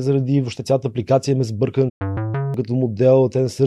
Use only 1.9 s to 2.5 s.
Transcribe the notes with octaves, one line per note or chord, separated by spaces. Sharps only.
G2
A2
C#3